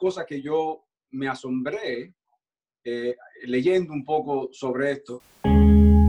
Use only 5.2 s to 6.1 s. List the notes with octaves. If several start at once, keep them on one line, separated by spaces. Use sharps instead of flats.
D#2 C#3 G#3 G#5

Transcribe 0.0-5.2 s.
cosas que yo me asombré leyendo un poco sobre esto